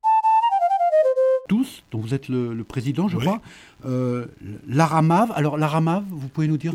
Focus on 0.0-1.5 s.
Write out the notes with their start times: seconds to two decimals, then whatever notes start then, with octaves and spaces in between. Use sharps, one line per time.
0.04 A5
0.23 A5
0.42 A#5
0.51 G5
0.60 F5
0.69 G5
0.79 F5
0.91 D#5
1.04 C5
1.16 C5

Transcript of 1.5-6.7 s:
tous, dont vous êtes le, président, je crois. Euh, L'Aramav, alors l'Aramav, vous pouvez nous dire?